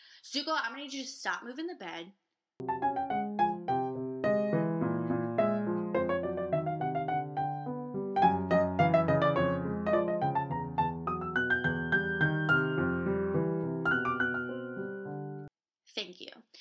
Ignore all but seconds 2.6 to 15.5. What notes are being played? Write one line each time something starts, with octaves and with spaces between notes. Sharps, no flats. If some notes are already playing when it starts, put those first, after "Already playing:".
Already playing: C3 F#3
A5
C#4 G#5
G5
G#3 F#5
F3 G#5
C3 G5
C3
G#3 D#5
E3
A#2
A#2
G#3 E5
F3
F2 C5
C#5
F#3 D5
D5
D#3 E5
F5
C3 F#5
F5
D3 F#5
D3 G5
B3
G3
G5
F#2 G#5
F#2 D#5
E3 F5
E5
C#3 D#5
D5
F2 C#5
G#3
D#5
F3 D5
D#5
C#3 G5
A5
E2 A#5
E2 A5
F#3 D#6
E6
B2 F#6
G6
E2 G6
G3 G6
D#3 G6
C3 F6
F2
G3
E3
C3
F6
B2 F#6
D6
B2 F#6
F6
C4
G3
D3